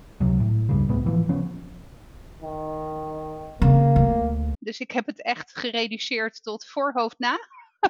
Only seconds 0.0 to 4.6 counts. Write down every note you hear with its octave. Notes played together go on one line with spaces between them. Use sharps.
C#2 C3 F#3
A2
C#2 G2 C#3
C#2 A2 G#3 B3
A2 E3 F3
C#3 F3 B3 C#4
D#3
C#3 A#3
D2